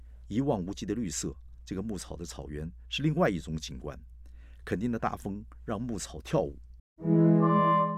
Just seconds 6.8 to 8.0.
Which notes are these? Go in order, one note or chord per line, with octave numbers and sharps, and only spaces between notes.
E3 G#3
D5 C6